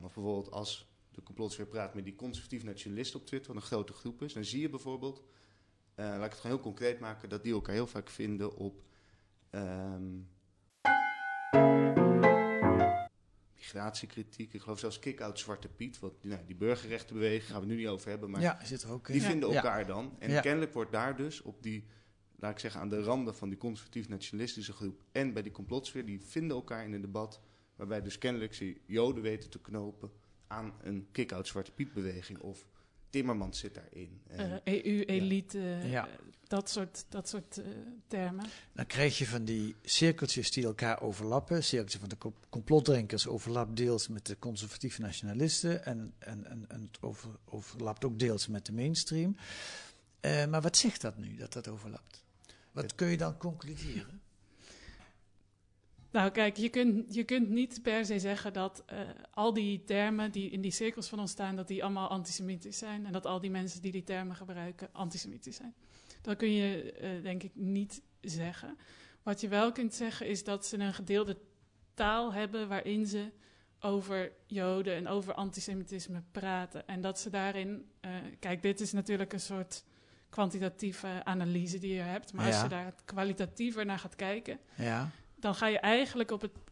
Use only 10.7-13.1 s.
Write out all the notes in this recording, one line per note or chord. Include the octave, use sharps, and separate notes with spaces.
G5 G#5 F#6 C7
C#3 A#3 G#4 E5
B2 F3 A#3
A3 C5 G#5 B6
F#2 A2
F5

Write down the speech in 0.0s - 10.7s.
Of bijvoorbeeld als de complotsfeer praat met die conservatief nationalisten op Twitter, wat een grote groep is, dan zie je bijvoorbeeld, eh, laat ik het gewoon heel concreet maken, dat die elkaar heel vaak vinden op ehm,